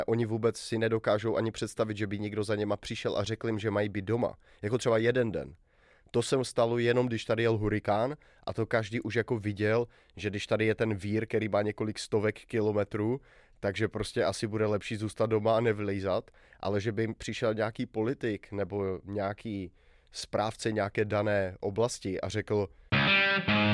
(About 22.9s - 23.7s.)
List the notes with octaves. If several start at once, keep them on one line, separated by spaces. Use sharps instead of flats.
C#2
G3
G#2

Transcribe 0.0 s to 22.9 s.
Oni vůbec si nedokážou ani představit, že by někdo za něma přišel a řekl jim, že mají být doma. Jako třeba jeden den. to se stalo jenom, když tady jel hurikán a to každý už jako viděl, že když tady je ten vír, který má několik stovek kilometrů, takže prostě asi bude lepší zůstat doma a nevylejzat, ale že by přišel nějaký politik nebo nějaký správce nějaké dané oblasti a řekl,